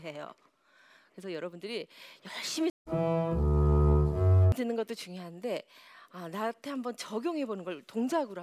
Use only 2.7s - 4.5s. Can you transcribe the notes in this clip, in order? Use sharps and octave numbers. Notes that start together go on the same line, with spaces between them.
E3
D2
F#2